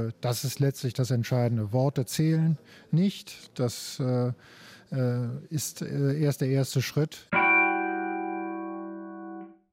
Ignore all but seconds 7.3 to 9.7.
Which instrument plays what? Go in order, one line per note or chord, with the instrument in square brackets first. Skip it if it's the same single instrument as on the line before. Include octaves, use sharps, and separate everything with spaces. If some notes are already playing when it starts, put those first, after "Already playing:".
[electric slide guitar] G3 E4 F#4 G5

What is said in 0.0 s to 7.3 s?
das ist letztlich das Entscheidende. Worte zählen nicht. Das ist äh, erst der erste Schritt.